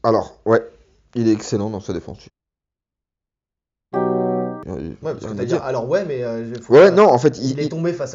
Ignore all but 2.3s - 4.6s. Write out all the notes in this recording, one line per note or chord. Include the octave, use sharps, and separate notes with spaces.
B2 F#3 D#4 G4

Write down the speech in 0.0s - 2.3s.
Alors, ouais, il est excellent dans sa défense.